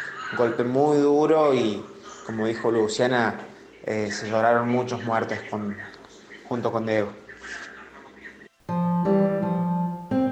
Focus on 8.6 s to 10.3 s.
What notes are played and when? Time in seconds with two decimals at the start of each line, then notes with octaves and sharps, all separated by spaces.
8.69 F3
9.05 E3 G3
9.42 F3
10.11 C4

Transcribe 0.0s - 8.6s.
un golpe muy duro y, como dijo Luciana, eh, se lloraron muchos muertos con, junto con Diego.